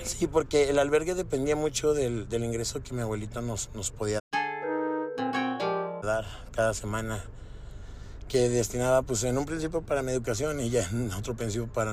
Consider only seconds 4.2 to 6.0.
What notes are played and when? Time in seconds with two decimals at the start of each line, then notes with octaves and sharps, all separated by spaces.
4.33 D3 G#4 A4
4.62 D#4 A#4 B4 G6
5.18 A#2 C4
5.33 C4 F#4 C#5 G5
5.60 F3 G#3 G4 A#4 D5 F5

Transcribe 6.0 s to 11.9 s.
dar cada semana, que destinaba pues en un principio para mi educación y ya en otro principio para